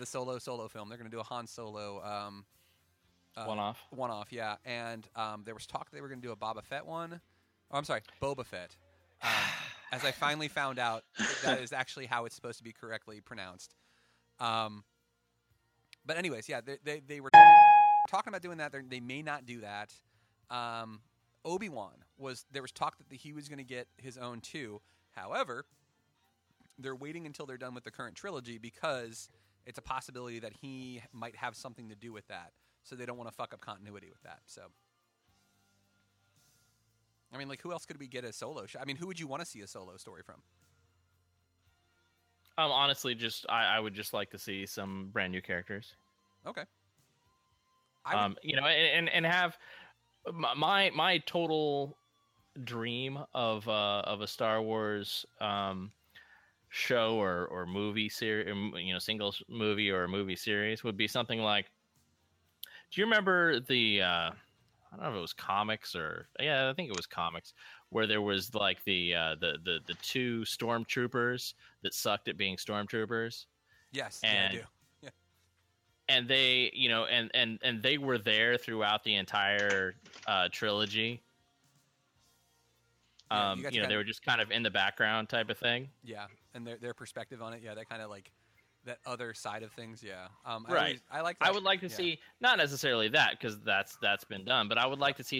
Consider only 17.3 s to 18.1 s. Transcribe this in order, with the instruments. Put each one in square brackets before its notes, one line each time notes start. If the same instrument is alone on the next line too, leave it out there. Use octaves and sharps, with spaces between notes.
[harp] G#5